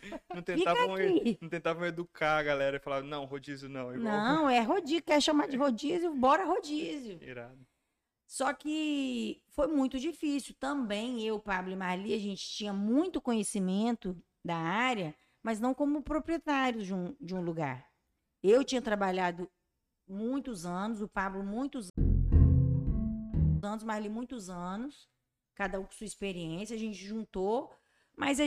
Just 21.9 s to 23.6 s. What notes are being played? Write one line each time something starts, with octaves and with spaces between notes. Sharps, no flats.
F1
E2 C3
A3
D#2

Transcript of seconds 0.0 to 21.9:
Não tentavam, não tentavam educar a galera e falar, não, rodízio não. Igual... Não, é rodízio, quer chamar de rodízio, bora rodízio. Irado. Só que foi muito difícil. Também eu, Pablo e Marli, a gente tinha muito conhecimento da área, mas não como proprietários de um, de um lugar. Eu tinha trabalhado muitos anos, o Pablo muitos